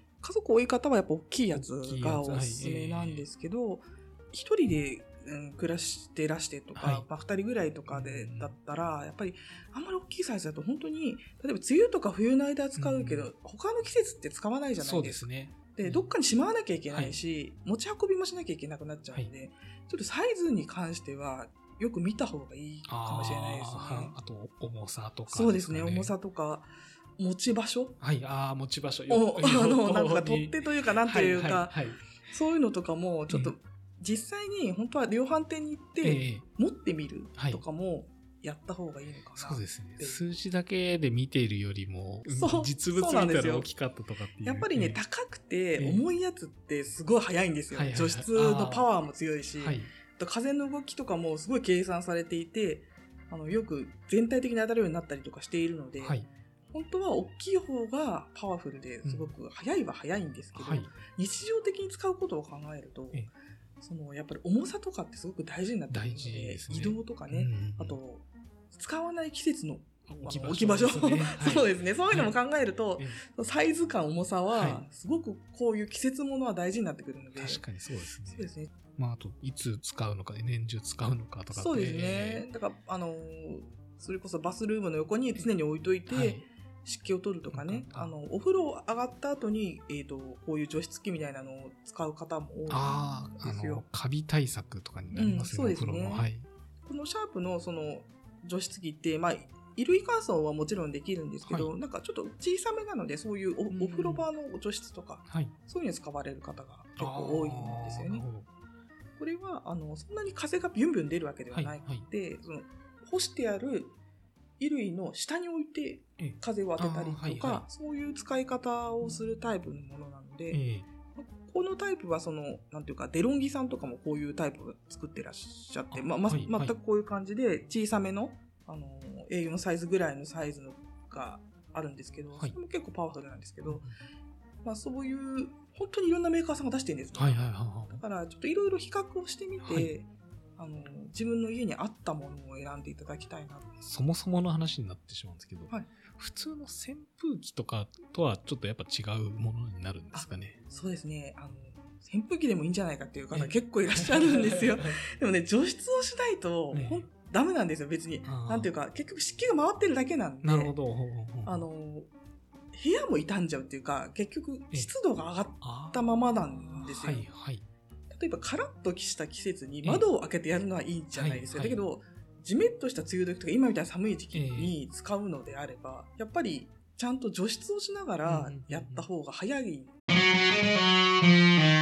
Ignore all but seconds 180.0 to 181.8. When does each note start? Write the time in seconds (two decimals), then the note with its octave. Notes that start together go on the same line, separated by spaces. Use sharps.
180.10 F3
180.16 F#3
180.34 F#3
180.51 G#3
180.63 G#3
180.76 F#3
181.23 F3
181.58 D#3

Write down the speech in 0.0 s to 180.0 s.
家族多い方はやっぱ大きいやつがおすすめなんですけど、一人で、うん、暮らしてらしてとか、はいまあ二人ぐらいとかでうんだったら、やっぱりあんまり大きいサイズだと本当に、例えば梅雨とか冬の間は使うけど、う他の季節って使わないじゃなそいうでか。ですすね。で、どっかにしまわなきゃいけないし、持ち運びもしなきゃいけなくなっちゃうので、ちょっとサイズに関しては、よく見た方がいいかもしれないですね。あと、重さとか、そうですね、重。さとか、持ち場所？はい、ああ、持ち場所。を、あの、なんか取っ手というか、なんというか、はいはいはいそういうのとかも、ちょっえと、実際に本当は量販店に行って、ええ持ってみるとかも、やった方がいいのかな。そうですね。で数字だけで見ているよりも、実物見たら大きかったとかっていう。やっぱりね、え高くえて重いやつってすごい速いんですよ。除湿のパワーも強いし、えはい。風の動きとかもすごい計算されていて、あの、よく全体的に当たるようになったりとかしているので、はい。本当は大きい方がパワフルですごく速いは速いんですけど、はい。日常的に使うことを考えるとええ、その、やっぱり重さとかってすごく大事になってくるのですね移動とかね、うんあ、と、使わない季節の置置き場所。そうですね。そういうのも考えると、えサイズ感、重さはは、すごくこういう季節ものは大事になってくるので。え確かにそうですね。そうですね。まあ、あと、いつ使うのか、年中使うのかとかそうですね。だから、あのーそれこそバスルームの横に常に置いといて、はい湿気を取るとかね、うんあの、お風呂上がった後に、えっ、と、こういう除湿機みたいなのを使う方も多いんああ、あですよの、。カビ対策とかになりますよね、うんそうですね。はい。このシャープのその除湿機って、まあ、衣類乾燥はもちろんできるんですけど、はなんかちょっと小さめなので、そういうお,、うんお風呂場の除湿とか、はい。そういうのに使われる方が結構多いんですよね。これは、あの、そんなに風がビュンビュン出るわけではなくて、その、干してある衣類の下に置いてええ。風を当てたりとか、はいはそういう使い方をするタイプのものなので、ええ。このタイプはその、なんていうか、デロンギさんとかもこういうタイプを作ってらっしゃって、あまあ、ま、はい全くこういう感じで、小さめの、あの、A4 サイズぐらいのサイズの があるんですけど、はい。それも結構パワフルなんですけど、まあそういう、本当にいろんなメーカーさんが出してるんですね。はいはいはいはい。だ。から、ちょっといろいろ比較をしてみて、はいあの、自分の家に合ったものを選んでいただきたいな。そもそもの話になってしまうんですけど、はい普通の扇風機とかとはちょっとやっぱ違うものになるんですかね？そうですね、あの、扇風機でもいいんじゃないかっていう方ええ結構いらっしゃるんですよ。でもね、除湿をしないと、ダメなんですよ、別に。なんていうか、結局湿気が回ってるだけなんで。なるほど。ほうほうあの、部屋も傷んじゃうっていうか、結局ええ湿度が上がったままなんですよ。はいはい。例えば、カラッとした季節に窓を開けてやるのはいいんじゃないですか。はいだけど、ジメッとした梅雨時とか、今みたいな寒い時期に使うのであれば、やっぱり、ちゃんと除湿をしながらうんやった方が早い。